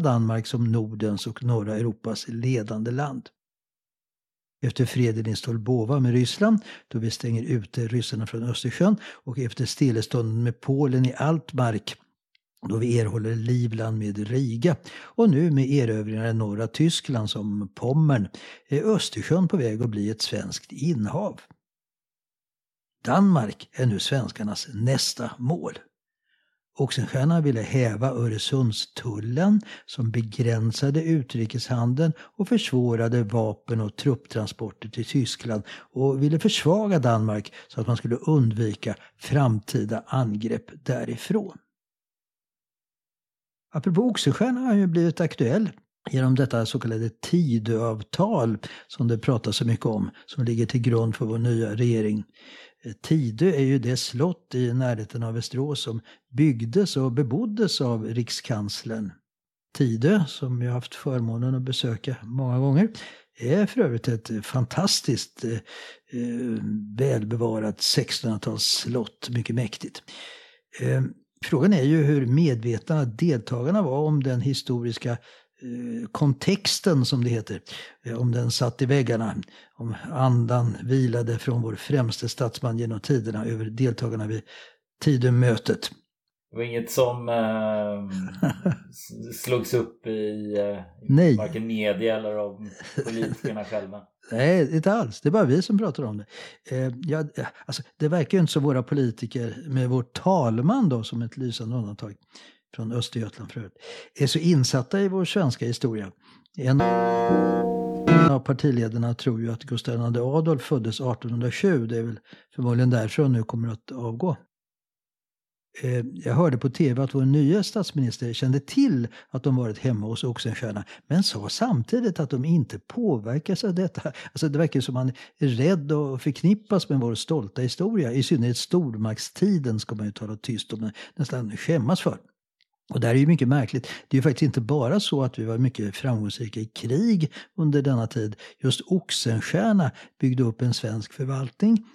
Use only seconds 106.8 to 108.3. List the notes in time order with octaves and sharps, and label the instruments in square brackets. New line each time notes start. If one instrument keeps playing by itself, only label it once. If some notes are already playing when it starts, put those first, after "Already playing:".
Already playing: [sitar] A#2 [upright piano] F#3 B3
[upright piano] F#3 B3 D#4
[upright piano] D3 F3 A#3 [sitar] E3